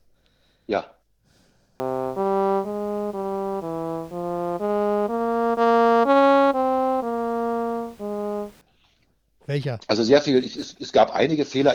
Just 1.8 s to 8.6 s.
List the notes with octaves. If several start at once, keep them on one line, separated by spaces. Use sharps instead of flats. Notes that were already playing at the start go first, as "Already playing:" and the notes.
Already playing: C3
G3
G#3
G3
E3
F3
G#3
A#3
A#3
C#4
C4
A#3
G#3